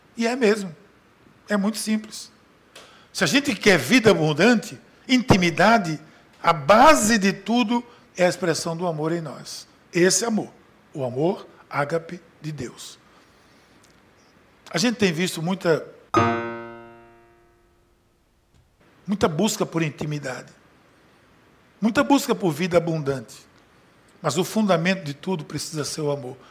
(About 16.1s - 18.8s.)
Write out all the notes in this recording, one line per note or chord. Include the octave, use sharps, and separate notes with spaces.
A#2 D#6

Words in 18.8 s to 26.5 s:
muita busca por intimidade, muita busca por vida abundante. Mas o fundamento de tudo precisa ser o amor.